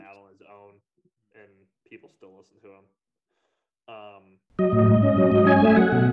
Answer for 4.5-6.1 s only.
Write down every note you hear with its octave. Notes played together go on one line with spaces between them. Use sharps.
F#3 D#5
A2
G#2
C#4
F#3
G#2
C#4 G#5
A3 E5
F#3 F#5
B2